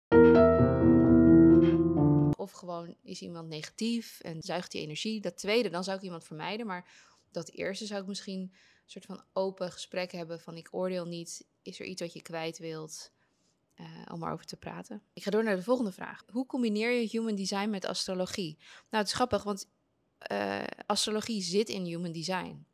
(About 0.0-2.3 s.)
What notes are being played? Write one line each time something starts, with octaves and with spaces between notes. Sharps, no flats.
E2 A#4
E2 E5
C3
E2
E2
E3
F3
F3
D3